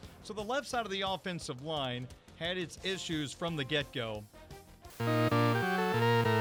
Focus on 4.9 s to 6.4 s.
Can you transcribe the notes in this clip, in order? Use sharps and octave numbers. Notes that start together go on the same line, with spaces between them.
A#2
D#4
A#2 D4
G4
F#3
A4
A#2
A#4
A2 A#4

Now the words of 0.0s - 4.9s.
So the left side of the offensive line had its issues from the get go